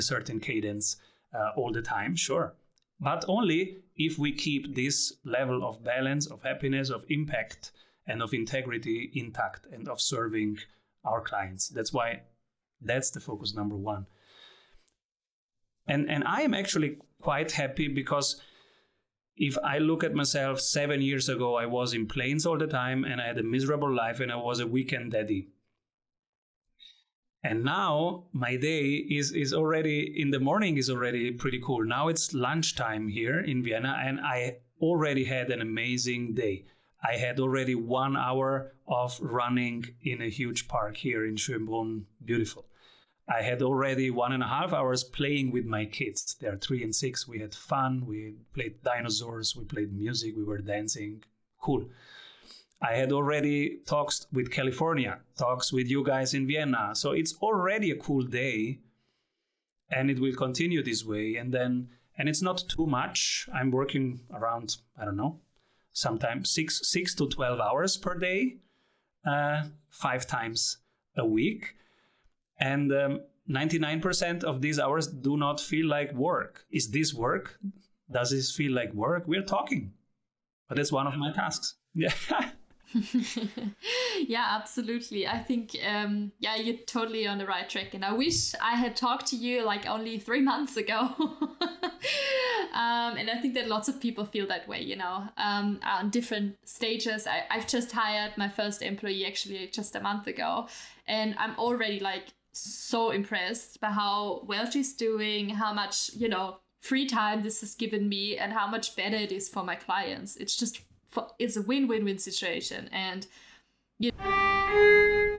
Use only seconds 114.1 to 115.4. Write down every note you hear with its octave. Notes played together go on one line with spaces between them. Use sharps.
G4
G#4